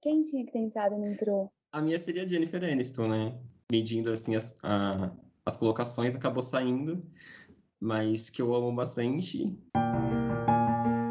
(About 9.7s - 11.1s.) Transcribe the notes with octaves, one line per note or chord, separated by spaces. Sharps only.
A#2 G5
C2
A#3
A#2
A#2 G#5
A#2
A#3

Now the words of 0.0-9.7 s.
Quem tinha que ter entrado e não entrou? A minha seria a Jennifer Aniston, né? Medindo assim as, a- as colocações, acabou saindo, mas que eu amo bastante.